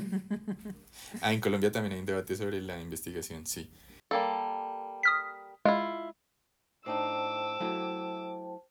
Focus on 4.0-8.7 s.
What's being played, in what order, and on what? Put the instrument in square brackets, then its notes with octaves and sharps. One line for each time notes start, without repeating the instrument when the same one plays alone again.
[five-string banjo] G3 A#3 A4
[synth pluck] D#6 F6 B6
[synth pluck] G#3 [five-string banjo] E4 F4
[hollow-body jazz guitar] A2 D4 D#4 [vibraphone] C5 G5 A5 [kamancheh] D6 E6
[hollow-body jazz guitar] F#3 A3 E4